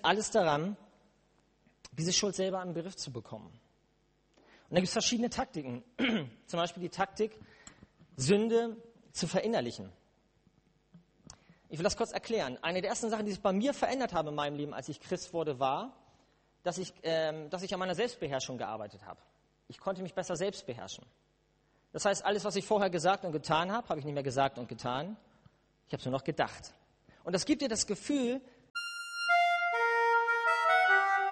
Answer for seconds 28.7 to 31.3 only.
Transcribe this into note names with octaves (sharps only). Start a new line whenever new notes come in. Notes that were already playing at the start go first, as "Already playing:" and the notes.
F6
F5
A#4
A#4
E5
F#5
G4